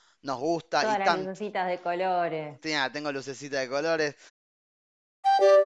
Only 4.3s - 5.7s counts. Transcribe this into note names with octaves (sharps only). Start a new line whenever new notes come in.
G5
G4 D5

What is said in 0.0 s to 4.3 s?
nos gusta. Todas y las tan- lucecitas de colores. Tenía- tengo lucecita de colores.